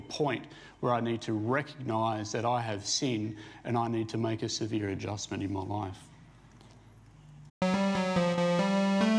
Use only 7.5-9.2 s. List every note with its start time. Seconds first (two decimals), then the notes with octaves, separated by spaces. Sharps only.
7.62 F#3
7.74 G3
7.94 F#3
8.16 F3
8.37 F3
8.59 G3
9.01 A3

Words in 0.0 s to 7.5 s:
a point where I need to recognize that I have sin and I need to make a severe adjustment in my life.